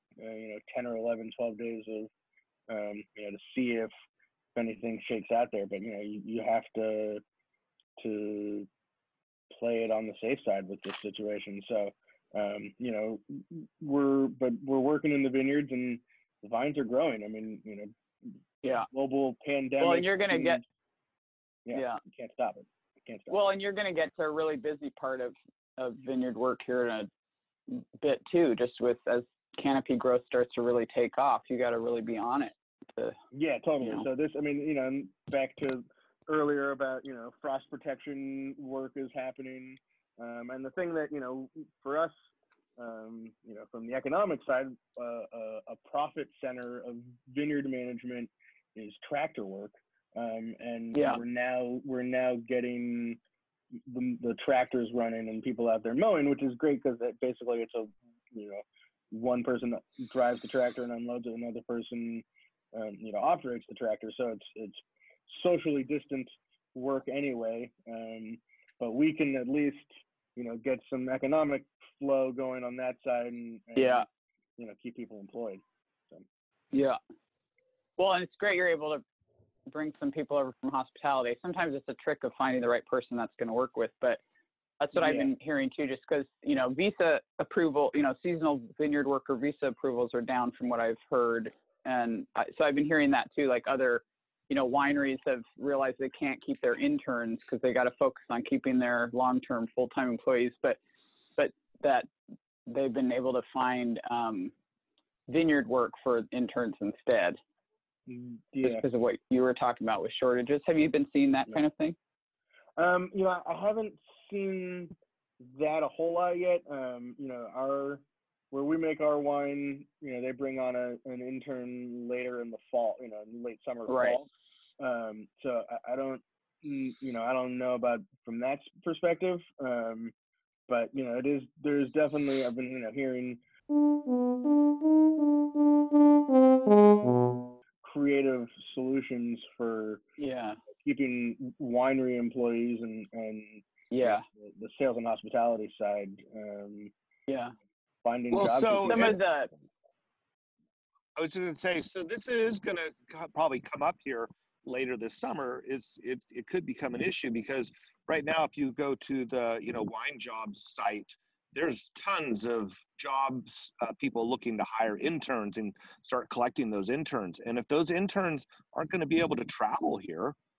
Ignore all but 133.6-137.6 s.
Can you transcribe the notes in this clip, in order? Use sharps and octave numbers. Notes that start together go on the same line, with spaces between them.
D4
B3
D4
D#4
D4
D4
D4
C4
G#3
B2